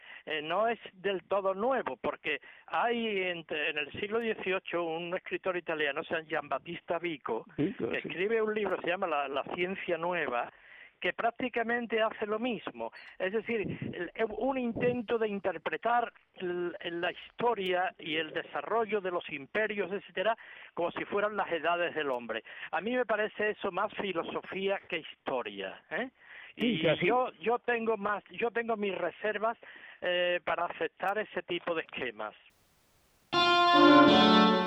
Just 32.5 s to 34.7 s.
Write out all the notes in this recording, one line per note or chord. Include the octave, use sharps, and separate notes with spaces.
F4
C#3 D4
F#3 A3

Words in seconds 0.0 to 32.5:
eh, no es del todo nuevo, porque hay en el siglo XVIII un escritor italiano, llama Giambattista Vico, Vico, que sí. escribe un libro, se llama La, la ciencia nueva, que prácticamente hace lo mismo. Es decir, un intento de interpretar la historia y el desarrollo de los imperios, etcétera, como si fueran las edades del hombre. A mí me parece eso más filosofía que historia. ¿eh? Y yo, yo tengo más, yo tengo mis reservas eh, para aceptar ese tipo de esquemas.